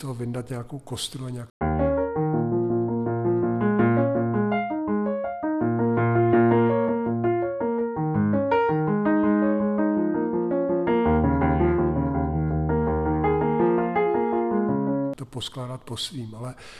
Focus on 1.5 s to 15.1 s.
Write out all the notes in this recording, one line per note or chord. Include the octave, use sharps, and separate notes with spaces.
D#2
C#4
A#4
D#3
A#2
F3
A#2
A#3
A#2
F3
A#2
G#3
A#2
C#4
A#2
G#3
F5
D#4
G#3
C#5
F5
D#4
A#2
A#3
A#2
F4
A#2
A#3
C#5
A#3
A#2
F4
C#5
A#3
A#4
D#3
G#2
C#4
A#4
D#3
G#3
D#4
G#3
C#5
G#3
D#4
F3
A#3
F3
C#4
F3
A#3
D#2
C#3
D#2
F3
D#2
C#3
D#2
D#3
D#2
A#3
D#2
D#3
G#4
A#3
F3
F4
G#4
A#3
F4
G#3
C#3
C#4